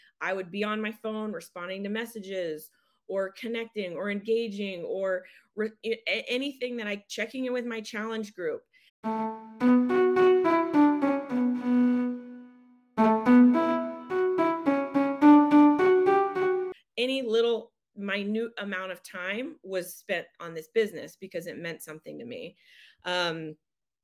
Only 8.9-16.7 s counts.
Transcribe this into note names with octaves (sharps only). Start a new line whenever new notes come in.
A3
B3
F#4
F#4
E4
D4
C#4
B3
B3
A3
B3
E4
F#4
E4
C#4
C#4
D4
D4
F#4
G4
F#4